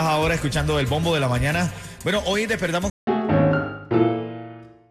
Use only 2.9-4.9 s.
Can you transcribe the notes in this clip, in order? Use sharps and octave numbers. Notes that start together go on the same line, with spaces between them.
A3 F#4 G#4
G#1 D#2 D3 C#4 C#5
F6
A#2 E3 F4 A4